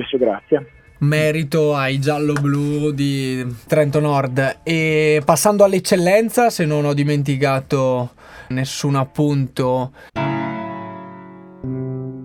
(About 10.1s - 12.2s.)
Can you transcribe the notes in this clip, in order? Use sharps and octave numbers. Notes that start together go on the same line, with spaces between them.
A2 C#3 F#3 C#4 E4
C3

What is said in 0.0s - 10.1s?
sue grazie. Merito ai giallo-blu di Trento Nord e passando all'eccellenza, se non ho dimenticato nessun appunto